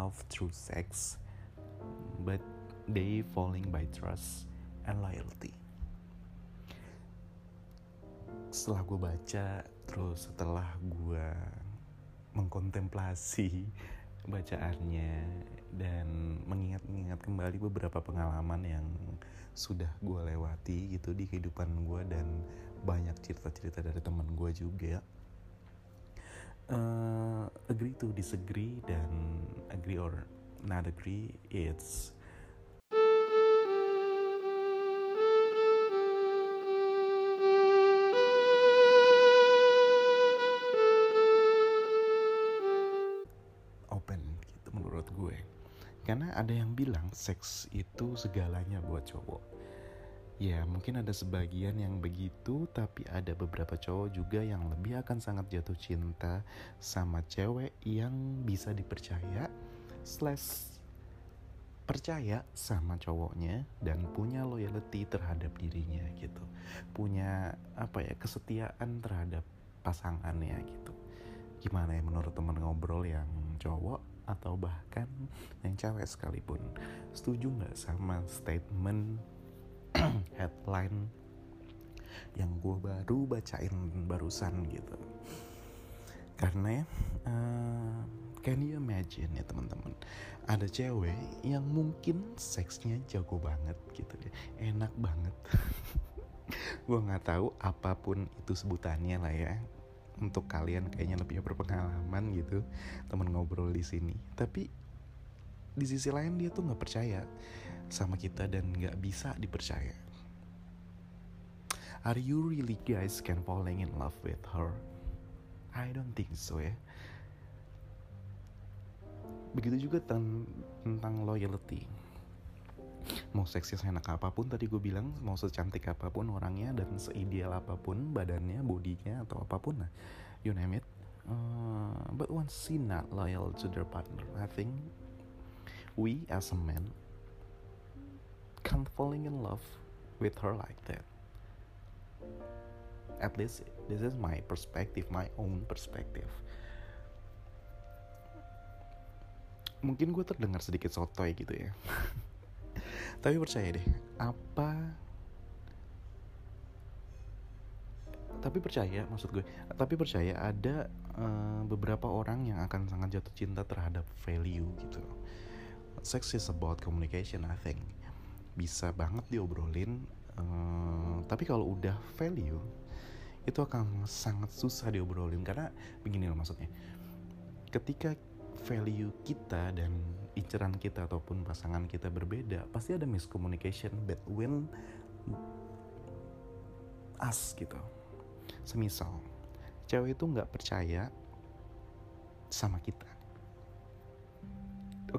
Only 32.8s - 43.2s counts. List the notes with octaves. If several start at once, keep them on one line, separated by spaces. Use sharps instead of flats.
A4
A4
G4
G4
A4
A4
G4
G4
G4
B4
B4
A4
A4
A4
G4